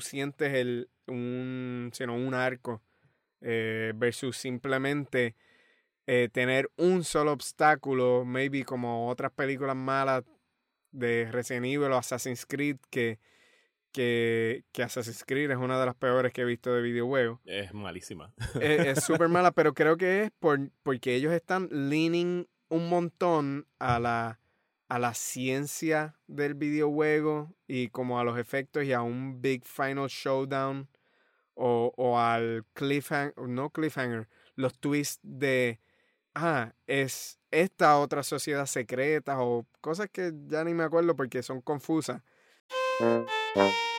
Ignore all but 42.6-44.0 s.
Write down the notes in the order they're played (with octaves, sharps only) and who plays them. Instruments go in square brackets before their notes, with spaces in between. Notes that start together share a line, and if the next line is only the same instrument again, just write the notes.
[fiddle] C5
[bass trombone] A#2
[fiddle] A4
[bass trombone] G2 [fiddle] A#4